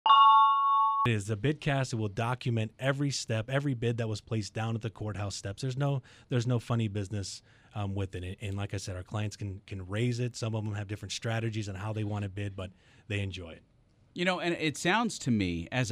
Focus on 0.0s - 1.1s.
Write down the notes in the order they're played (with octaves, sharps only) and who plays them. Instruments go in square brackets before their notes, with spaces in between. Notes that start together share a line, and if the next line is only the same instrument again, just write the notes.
[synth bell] A5 C#6